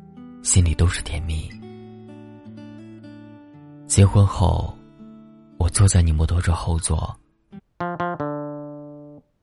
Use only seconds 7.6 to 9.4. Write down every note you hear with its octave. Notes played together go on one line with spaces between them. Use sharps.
F3
F3
D3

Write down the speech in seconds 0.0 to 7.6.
心里都是甜蜜。结婚后，我坐在你摩托车后座，